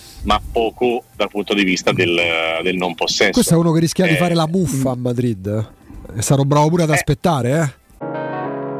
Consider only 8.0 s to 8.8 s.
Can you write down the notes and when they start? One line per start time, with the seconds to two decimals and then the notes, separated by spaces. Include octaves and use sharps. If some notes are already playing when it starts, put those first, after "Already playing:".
Already playing: C#3 E3 A#3 C#4 D#4
8.14 D#4
8.33 F#4
8.44 C#3 E3 G#3 E4